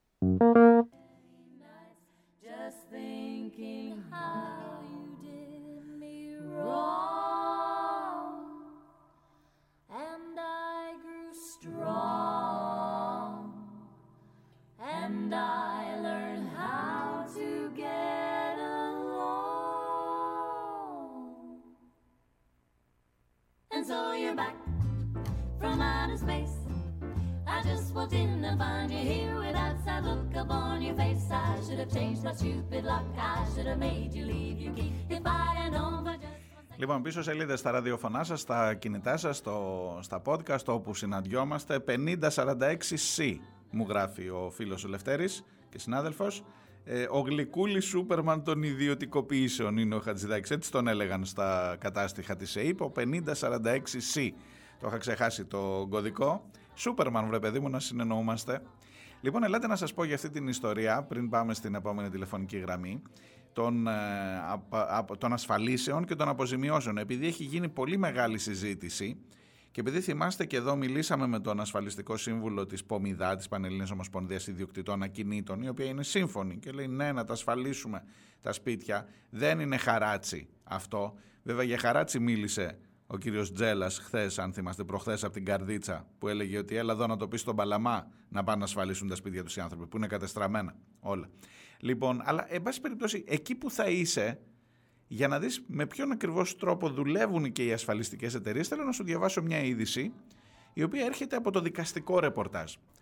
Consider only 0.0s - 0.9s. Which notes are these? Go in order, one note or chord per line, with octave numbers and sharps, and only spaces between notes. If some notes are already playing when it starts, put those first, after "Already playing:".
F#2
A#3
A#3